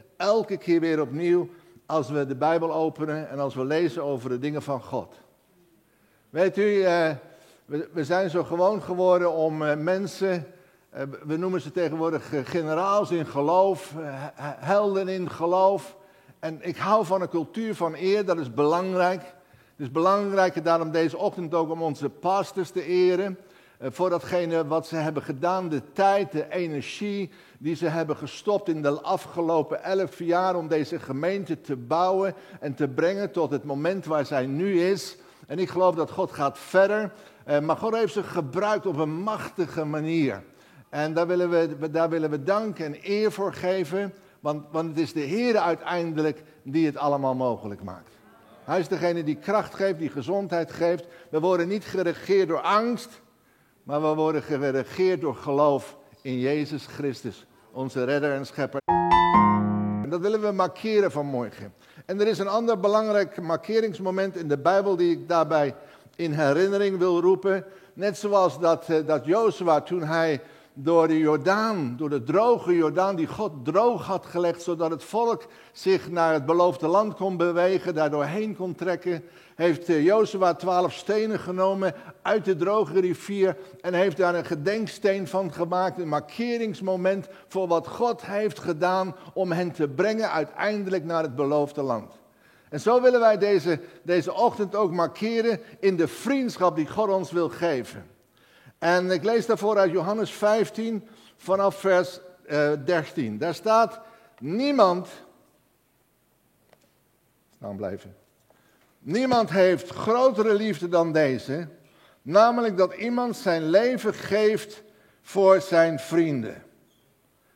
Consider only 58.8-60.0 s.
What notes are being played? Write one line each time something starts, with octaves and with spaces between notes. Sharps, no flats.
F3 G#5 A#5
A5 B5
G#2 A#5 C6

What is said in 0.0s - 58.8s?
elke keer weer opnieuw als we de Bijbel openen en als we lezen over de dingen van God. Weet u, eh, we, zijn zo gewoon geworden om eh, mensen, eh, we noemen ze tegenwoordig generaals in geloof, helden in geloof. En ik hou van een cultuur van eer, dat is belangrijk. Het is belangrijk daarom deze ochtend ook om onze pastors te eren. Eh, voor datgene wat ze hebben gedaan, de tijd, de energie die ze hebben gestopt in de afgelopen elf jaar om deze gemeente te bouwen en te brengen tot het moment waar zij nu is. En ik geloof dat God gaat verder. Eh, maar God heeft ze gebruikt op een machtige manier. En daar willen we, daar willen we dank en eer voor geven. Want, want het is de Heer uiteindelijk die het allemaal mogelijk maakt. Hij is degene die kracht geeft, die gezondheid geeft. We worden niet geregeerd door angst, maar we worden geregeerd door geloof in Jezus Christus, onze redder en schepper.